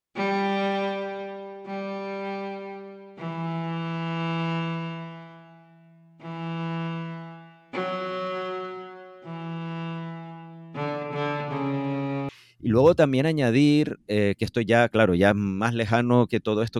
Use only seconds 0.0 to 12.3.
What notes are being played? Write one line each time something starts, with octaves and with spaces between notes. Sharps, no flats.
G3
G3
E3
E3
F#3
E3
D3
D3
C#3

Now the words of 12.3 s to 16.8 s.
Y luego también añadir eh, que esto ya, claro, ya más lejano que todo esto